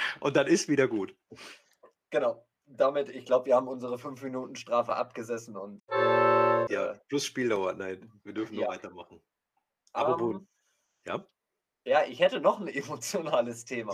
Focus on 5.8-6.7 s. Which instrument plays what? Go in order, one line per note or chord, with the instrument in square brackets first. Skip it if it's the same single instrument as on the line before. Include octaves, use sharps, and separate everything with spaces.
[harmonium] A#2 C5 C#5 [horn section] G4 A4